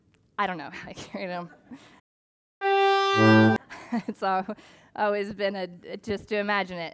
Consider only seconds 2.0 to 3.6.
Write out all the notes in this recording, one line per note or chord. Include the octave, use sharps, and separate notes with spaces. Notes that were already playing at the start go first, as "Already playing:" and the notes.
G4
A2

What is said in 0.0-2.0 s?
I don't know how I carried them.